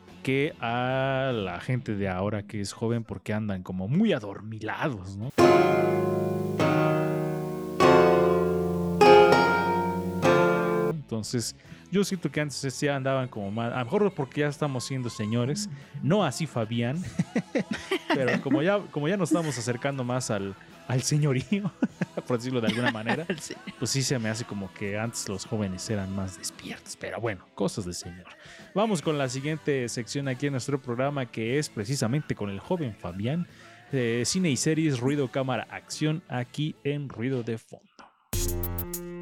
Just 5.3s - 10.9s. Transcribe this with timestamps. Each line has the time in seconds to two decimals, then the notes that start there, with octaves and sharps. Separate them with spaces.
5.38 G#2 D#3 F#3 F4
6.60 D#2 D#3 F#3
7.80 F2 D3 F3 F#4
9.01 F#2 F3 G#4
9.32 A#4
10.22 D2 D3 F3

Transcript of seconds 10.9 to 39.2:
Entonces, yo siento que antes andaban como más, a lo mejor porque ya estamos siendo señores, no así Fabián, pero como ya, como ya nos estamos acercando más al, al señorío, por decirlo de alguna manera, pues sí se me hace como que antes los jóvenes eran más despiertos, pero bueno, cosas de señor. Vamos con la siguiente sección aquí en nuestro programa que es precisamente con el joven Fabián, eh, cine y series, ruido, cámara, acción, aquí en Ruido de Fondo.